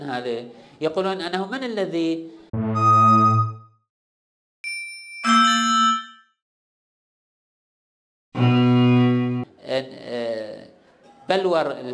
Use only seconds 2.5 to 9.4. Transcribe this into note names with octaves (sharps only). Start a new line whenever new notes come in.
A2
D#6
D7
A#3 E6 G6 G7
A6 F#7
B2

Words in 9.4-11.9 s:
آه، بلور